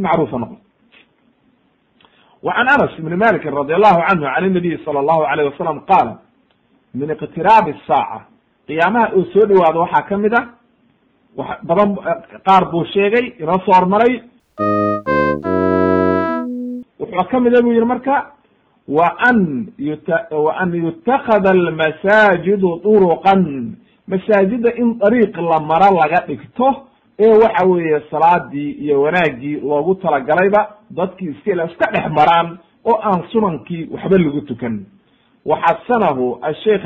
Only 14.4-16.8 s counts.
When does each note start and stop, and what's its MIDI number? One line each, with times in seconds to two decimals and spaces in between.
14.59 14.94 44
14.59 14.96 75
15.07 15.36 38
15.07 15.31 72
15.45 16.23 42
15.45 16.42 64
16.29 16.79 59